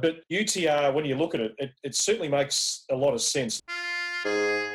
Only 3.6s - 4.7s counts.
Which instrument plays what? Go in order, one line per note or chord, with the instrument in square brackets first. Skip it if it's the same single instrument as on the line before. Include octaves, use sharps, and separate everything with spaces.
[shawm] F4
[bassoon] G#2 [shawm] G#4